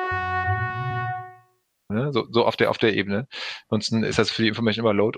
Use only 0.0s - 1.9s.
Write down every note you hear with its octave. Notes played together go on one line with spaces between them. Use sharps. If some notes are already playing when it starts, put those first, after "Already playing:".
Already playing: F#4
F#2
G#2 F#4
A#2
A#2
C3
A#2